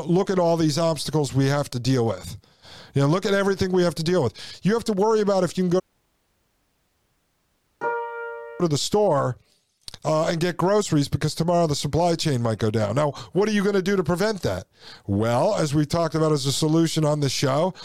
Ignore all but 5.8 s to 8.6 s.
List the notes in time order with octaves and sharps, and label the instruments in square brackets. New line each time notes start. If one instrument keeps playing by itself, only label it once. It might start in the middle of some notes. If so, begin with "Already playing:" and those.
[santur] A#4 D5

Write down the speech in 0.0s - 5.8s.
look at all these obstacles we have to deal with. You know, look at everything we have to deal with. You have to worry about if you can go